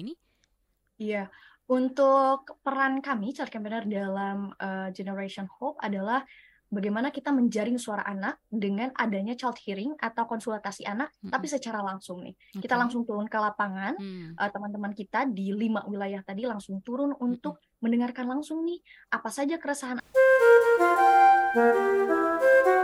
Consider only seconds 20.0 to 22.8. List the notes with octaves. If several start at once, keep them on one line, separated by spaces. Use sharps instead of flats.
C5
A#4
A#4
F4
G5
A#3
G4
E4
C5
F#4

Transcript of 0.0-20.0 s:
ini? Iya, untuk peran kami, Child Campaigner dalam uh, Generation Hope adalah bagaimana kita menjaring suara anak dengan adanya child hearing atau konsultasi anak, Mm-mm. tapi secara langsung nih. Kita Oke. langsung turun ke lapangan, Hmm. uh, teman-teman kita di lima wilayah tadi langsung turun untuk mendengarkan langsung nih apa saja keresahan